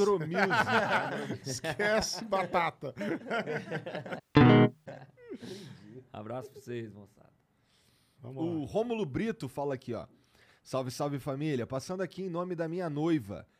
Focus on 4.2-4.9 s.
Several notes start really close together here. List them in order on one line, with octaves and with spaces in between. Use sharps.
D3 B2 D#3 G#3